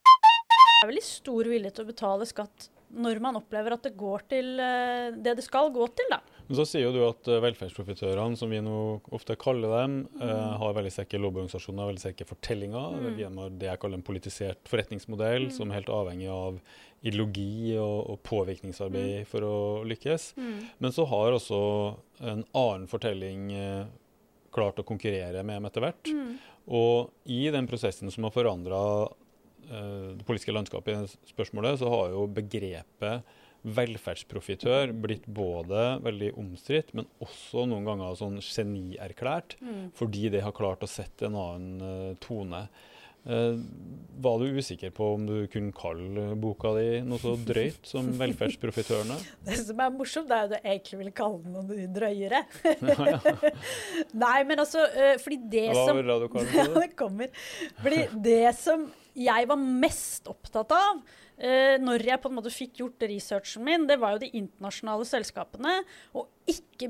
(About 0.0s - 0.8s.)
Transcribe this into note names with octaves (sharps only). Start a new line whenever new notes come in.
C6
A5
A#5
A#5
C6
A#5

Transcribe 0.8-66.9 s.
er veldig stor vilje til å betale skatt når man opplever at det går til eh, det det skal gå til. da. Men så sier jo du at eh, velferdsprofitørene, som vi nå ofte kaller dem, eh, har veldig sterke lobbyorganisasjoner, veldig sterke fortellinger. De har det jeg kaller en politisert forretningsmodell, som er helt avhengig av ideologi og, og påvirkningsarbeid for å lykkes. Men så har også en annen fortelling eh, klart å konkurrere med dem etter hvert. Mm. Og i den prosessen som har forandra eh, det politiske landskapet i spørsmålet, så har jo begrepet velferdsprofitør blitt både veldig omstridt, men også noen ganger sånn genierklært, mm. fordi det har klart å sette en annen uh, tone. Uh, var du usikker på om du kunne kalle boka di noe så drøyt som 'Velferdsprofitørene'? Det som er morsomt, det er jo det jeg egentlig ville kalle den noe drøyere. Nei, men altså uh, Fordi det Hva som var du kalle det? Ja, det kommer. Fordi det som jeg var mest opptatt av eh, når jeg på en måte fikk gjort researchen min, det var jo de internasjonale selskapene. Og ikke